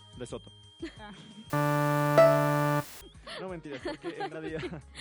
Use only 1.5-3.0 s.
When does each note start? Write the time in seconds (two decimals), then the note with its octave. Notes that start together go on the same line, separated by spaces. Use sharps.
1.53 D3
2.18 E5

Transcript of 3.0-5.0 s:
No mentiras, porque en realidad,